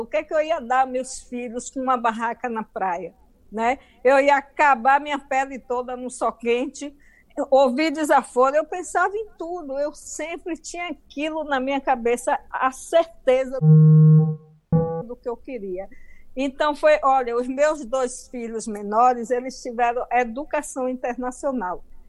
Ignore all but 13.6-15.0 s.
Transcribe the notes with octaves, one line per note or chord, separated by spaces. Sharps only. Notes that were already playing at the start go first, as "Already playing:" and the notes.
Already playing: D#3
E3